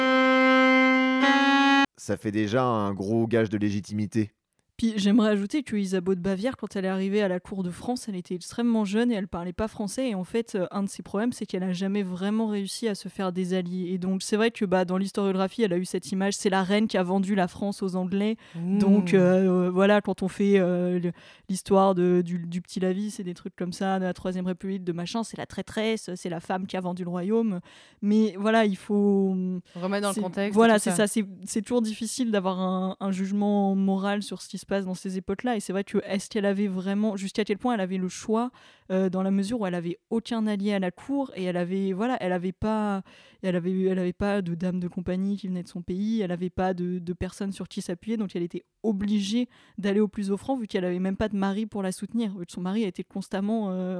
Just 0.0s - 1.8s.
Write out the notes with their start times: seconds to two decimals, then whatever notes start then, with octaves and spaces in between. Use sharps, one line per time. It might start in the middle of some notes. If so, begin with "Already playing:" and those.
Already playing: C4
1.21 C#4